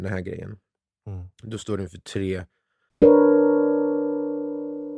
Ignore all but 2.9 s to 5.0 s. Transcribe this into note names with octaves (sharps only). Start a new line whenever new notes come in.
D4 A#4 B4 C#5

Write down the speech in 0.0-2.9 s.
den här grejen. Mm. Då står du inför tre